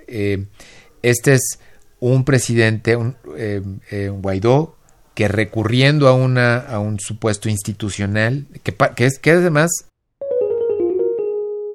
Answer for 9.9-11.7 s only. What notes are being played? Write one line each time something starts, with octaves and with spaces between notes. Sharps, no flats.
C#5
B4
G#4
A#4
A#4
G#4
F4
F#4
A#4
G#4